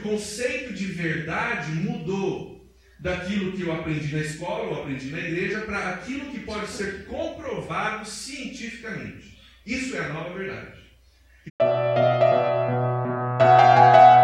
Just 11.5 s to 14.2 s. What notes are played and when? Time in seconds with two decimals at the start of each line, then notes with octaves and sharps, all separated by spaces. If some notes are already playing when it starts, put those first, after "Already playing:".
11.60 B2 D5 E5
11.96 B2 D#5 F5
12.21 D5 E5
12.32 B2
12.68 B2
13.05 B2
13.40 B2 E5 F#5
13.59 F5 G5
13.76 B2 F#5 G#5
13.94 E5 F#5